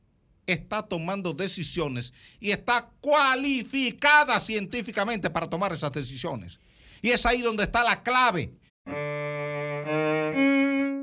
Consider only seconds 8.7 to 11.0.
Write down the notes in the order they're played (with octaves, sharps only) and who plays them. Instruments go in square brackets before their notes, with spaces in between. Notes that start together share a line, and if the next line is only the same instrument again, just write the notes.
[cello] D3
D#3
C#4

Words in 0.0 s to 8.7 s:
está tomando decisiones y está cualificada científicamente para tomar esas decisiones? Y es ahí donde está la clave.